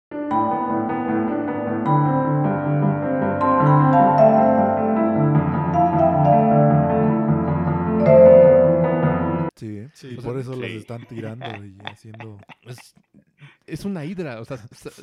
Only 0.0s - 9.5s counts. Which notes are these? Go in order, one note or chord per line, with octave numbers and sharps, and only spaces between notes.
D4
A2 G5 B5
B3
A2
B3
A2
D4
B3
A2
D3 G5 B5
C4
D3
G2
D3
G2
C4
G2
C4 A5 C6
D3
G5 B5
C4
F5 A5
G2
A3 E5 G5
C4
G2
A3
E4
D3
F2
F2
E4 F5 A5
F2
E5 G5
D3
D5 F5
A3
D3
F2
A3
E4
F2
F2
F2
A3
D5
F2 C5 E5
B3
F2
E3
B3
F2
E4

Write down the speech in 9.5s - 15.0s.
Sí. Sí. y O por sea, eso los sí. están tirando y haciendo... Es, es una hidra. O sea,